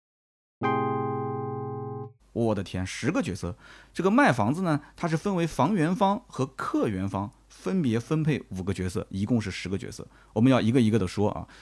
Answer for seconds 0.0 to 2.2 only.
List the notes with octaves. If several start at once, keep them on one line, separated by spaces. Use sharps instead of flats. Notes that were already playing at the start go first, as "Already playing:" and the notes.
A2 C3 G#4 G5 C6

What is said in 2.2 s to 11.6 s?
我的天，十个角色，这个卖房子呢，它是分为房源方和客源方，分别分配五个角色，一共是十个角色。我们要一个一个的说啊。